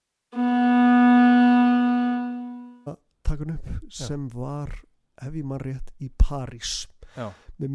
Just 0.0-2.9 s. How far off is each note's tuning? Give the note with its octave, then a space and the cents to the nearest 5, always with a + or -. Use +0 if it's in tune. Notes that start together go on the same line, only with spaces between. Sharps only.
B3 -15